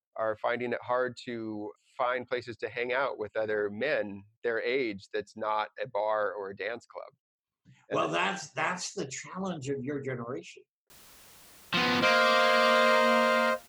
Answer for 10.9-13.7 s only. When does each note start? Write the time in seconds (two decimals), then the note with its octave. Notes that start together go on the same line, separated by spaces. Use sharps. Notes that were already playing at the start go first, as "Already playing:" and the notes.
11.74 F3 B3
12.02 A#3 C5 D#5